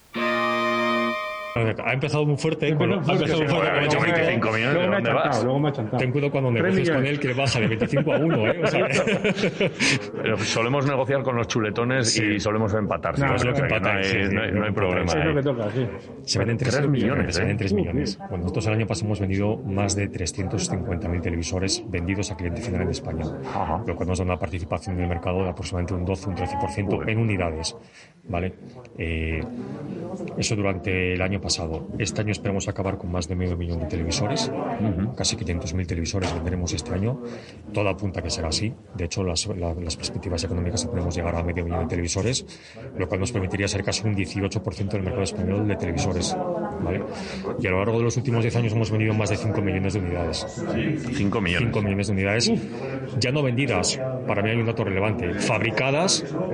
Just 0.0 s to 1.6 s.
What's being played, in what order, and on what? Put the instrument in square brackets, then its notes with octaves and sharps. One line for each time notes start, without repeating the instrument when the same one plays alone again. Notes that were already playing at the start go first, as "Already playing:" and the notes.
[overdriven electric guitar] A#2 [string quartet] D#5 C6 D6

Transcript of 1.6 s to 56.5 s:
Ha empezado muy fuerte, pero ha empezado muy fuerte. Ha hecho Ten 25 millones, ¿de Luego me ha dónde vas? chantado, luego me ha chantado. Ten cuidado cuando negocies con él que baja de 25 a 1, ¿eh? O sea, Pero solemos negociar con los chuletones y solemos empatar. No, lo que no hay, sí, sí, no hay- lo no hay que problema. Es lo ahí. que toca, sí. se venden 3, Tres millones, Se venden ¿eh? 3 millones. Bueno, nosotros el año pasado hemos vendido más de 350.000 televisores vendidos a cliente final en España, lo cual nos da una participación en el mercado de aproximadamente un 12 un 13% en unidades. ¿Vale? Eh, eso durante el año pasado. Este año esperamos acabar con más de medio millón de televisores, casi 500.000 televisores venderemos este año. Todo apunta que será así. De hecho, las, la- las perspectivas económicas podemos llegar a medio millón de televisores, lo cual nos permitiría ser casi un 18% del mercado español de televisores. ¿vale? Y a lo largo de los últimos 10 años hemos vendido más de 5 millones de unidades. 5 millones. 5 millones de unidades, ya no vendidas, para mí hay un dato relevante, fabricadas